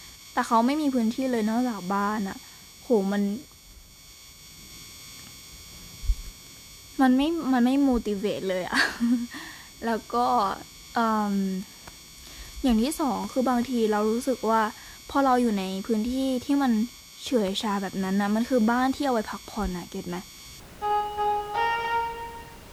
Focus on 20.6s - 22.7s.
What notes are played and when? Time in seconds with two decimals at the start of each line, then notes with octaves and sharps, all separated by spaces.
20.82 G#4
21.18 G#4
21.54 A#4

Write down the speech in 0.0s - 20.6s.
แต่เขาไม่มีพื้นที่เลยนอกจากบ้านอะโหมัน มันไม่มันไม่ motivate เลยอะ แล้วก็อย่างที่สองคือบางทีเรารู้สึกว่าพอเราอยู่ในพื้นที่ที่มันเฉยชาแบบนั้นนะมันคือบ้านที่เอาไว้พักผ่อนนะเก็ตไหม